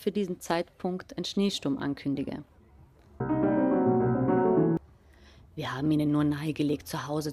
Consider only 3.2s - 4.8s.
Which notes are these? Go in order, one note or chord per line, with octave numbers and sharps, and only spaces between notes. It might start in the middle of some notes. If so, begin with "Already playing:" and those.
Already playing: C2
D#4
G3
C4
F#3
B2
C2
C4
F#3
A3
E3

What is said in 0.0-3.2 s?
für diesen Zeitpunkt ein Schneesturm ankündige.